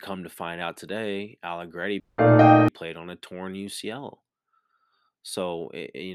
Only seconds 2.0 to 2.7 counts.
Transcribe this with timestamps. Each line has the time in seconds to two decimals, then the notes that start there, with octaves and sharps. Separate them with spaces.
2.18 A#2 A3 D#4 D5 F5
2.39 D#5 G5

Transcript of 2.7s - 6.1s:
played on a torn UCL. So, it, you